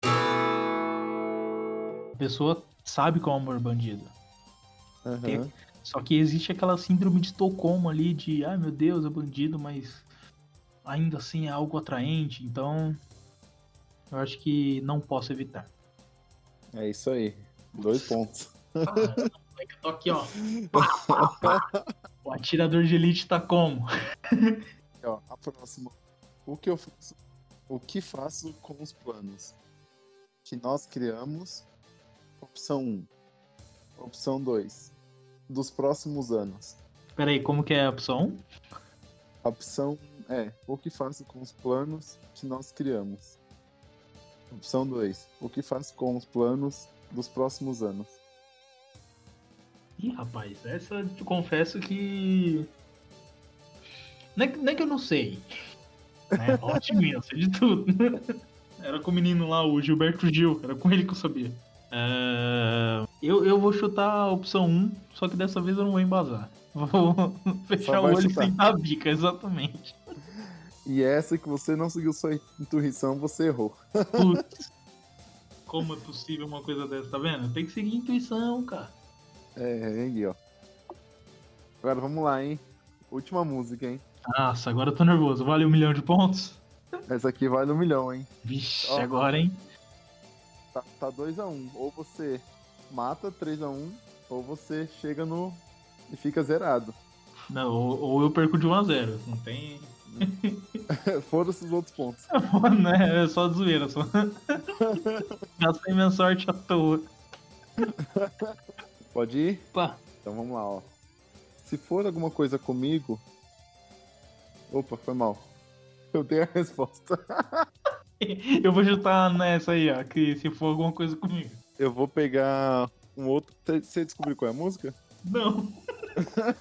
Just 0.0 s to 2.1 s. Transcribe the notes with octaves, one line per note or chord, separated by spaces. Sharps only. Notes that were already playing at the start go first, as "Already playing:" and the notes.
B2 E3 A3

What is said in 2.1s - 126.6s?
pessoa sabe qual é o amor bandido. Aham. Só que existe aquela síndrome de Estocolmo ali de, ai meu Deus, é bandido, mas ainda assim é algo atraente, então eu acho que não posso evitar. É isso aí. Dois pontos. Ah, é eu tô aqui, ó. Pá, pá, pá. O atirador de elite tá como? Ó, a próxima. O que eu faço? O que faço com os planos que nós criamos? Opção 1. Opção 2. Dos próximos anos. Peraí, como que é a opção? A opção é o que faço com os planos que nós criamos. Opção 2. O que faço com os planos dos próximos anos. Ih, rapaz, essa eu confesso que. Não é, que- não é que eu não sei. É ótimo, eu sei de tudo. Era com o menino lá, o Gilberto Gil, era com ele que eu sabia. É, Eu, eu vou chutar a opção 1, só que dessa vez eu não vou embasar. Vou fechar o olho e chutar. sentar a bica, exatamente. E essa que você não seguiu sua intuição, você errou. Putz. Como é possível uma coisa dessa, tá vendo? Tem que seguir a intuição, cara. É, aí, ó. Agora vamos lá, hein? Última música, hein? Nossa, agora eu tô nervoso. Vale um milhão de pontos? Essa aqui vale um milhão, hein? Vixe, Ó. agora, hein? Tá, tá 2x1. Ou você mata 3x1, ou você chega no. e fica zerado. Não, ou, ou eu perco de 1 a 0. Não tem. Foda-se os outros pontos. né? É só zoeira, só. Gastei minha sorte à toa. Pode ir? Pá. Então vamos lá, ó. Se for alguma coisa comigo. Opa, foi mal. Eu dei a resposta. Eu vou chutar nessa aí, ó. Que se for alguma coisa comigo. Eu vou pegar um outro. Você descobriu qual é a música? Não.